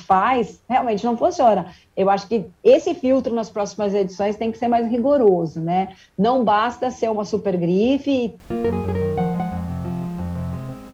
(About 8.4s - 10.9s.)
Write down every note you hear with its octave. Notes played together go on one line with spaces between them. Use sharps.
A#3 F4
F#2 A#4
G#4
F#2 G#4
A#4
D#3
F3 F#5
G#3
F#5
F2
C3
F3
G#3
F2
C3
G#3
C4